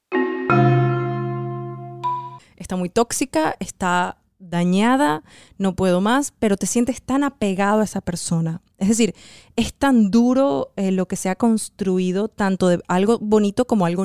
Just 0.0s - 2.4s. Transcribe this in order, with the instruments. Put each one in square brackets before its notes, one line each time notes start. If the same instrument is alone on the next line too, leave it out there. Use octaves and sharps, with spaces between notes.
[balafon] C4 E4 F#4
[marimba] C3 [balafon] G#3 D4 [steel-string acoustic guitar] F4
[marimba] B5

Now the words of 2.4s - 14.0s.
está muy tóxica, está dañada, no puedo más, pero te sientes tan apegado a esa persona. Es decir, es tan duro eh, lo que se ha construido, tanto de algo bonito como algo